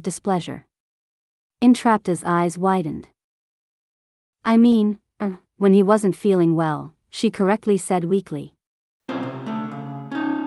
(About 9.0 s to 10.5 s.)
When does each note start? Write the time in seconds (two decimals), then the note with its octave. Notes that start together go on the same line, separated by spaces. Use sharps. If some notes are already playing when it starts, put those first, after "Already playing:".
9.09 B1 C4 C#4 F4 C5
9.23 C3
9.46 D3 A3
9.71 C#3
10.11 C#4 D#4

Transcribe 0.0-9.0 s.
displeasure. Entrapta's eyes widened. I mean, er, when he wasn't feeling well, she correctly said weakly.